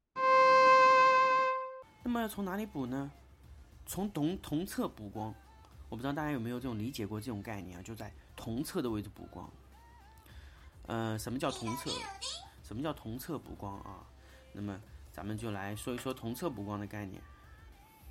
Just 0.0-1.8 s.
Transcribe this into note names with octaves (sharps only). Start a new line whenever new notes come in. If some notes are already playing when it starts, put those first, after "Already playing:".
C5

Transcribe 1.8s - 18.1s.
那么要从哪里补呢？从同同侧补光。我不知道大家有没有这种理解过这种概念啊？就在同侧的位置补光。呃，什么叫同侧？什么叫同侧补光啊？那么咱们就来说一说同侧补光的概念。